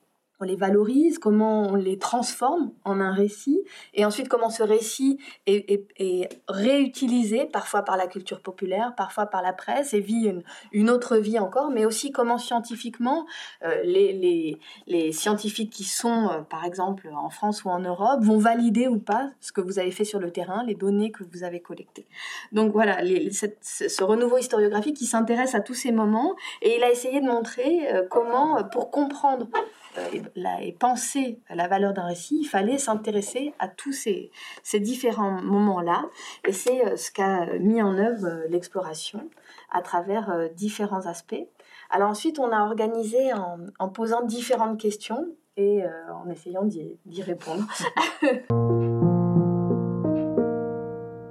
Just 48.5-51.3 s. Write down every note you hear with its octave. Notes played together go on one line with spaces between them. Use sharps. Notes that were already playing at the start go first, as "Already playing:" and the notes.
Already playing: A#2
F4
F3
F3
A#3
D#4
A#3